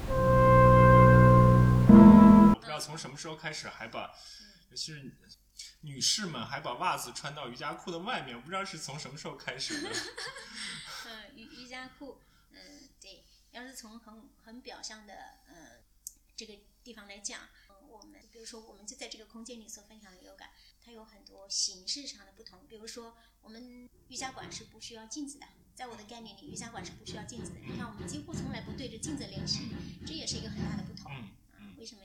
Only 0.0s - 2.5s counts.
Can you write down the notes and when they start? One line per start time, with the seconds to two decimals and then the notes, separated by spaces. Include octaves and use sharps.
0.10 B1 C5
1.89 E2 E3 G#3 A#3 E4